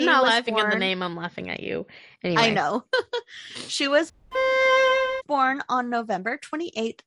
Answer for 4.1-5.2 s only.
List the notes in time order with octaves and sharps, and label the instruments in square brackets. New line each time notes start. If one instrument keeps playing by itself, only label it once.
[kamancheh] C5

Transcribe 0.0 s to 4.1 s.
I'm not laughing at the name. I'm laughing at you. Anyway. I know. she was